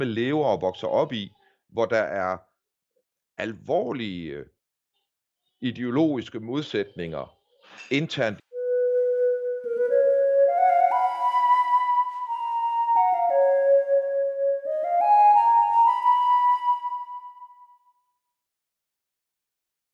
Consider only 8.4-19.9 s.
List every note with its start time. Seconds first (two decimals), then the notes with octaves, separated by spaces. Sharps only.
8.53 B4
9.65 A#4
9.78 B4
9.90 C#5
10.47 F5
10.58 F#5
10.69 F5
10.80 F#5
10.92 B5
12.28 A#5
12.96 F#5
13.14 F5
13.30 C#5
13.98 C#5
14.66 D#5
14.84 F5
15.01 G#5
15.35 A#5
15.68 A#5
15.86 B5
16.03 B5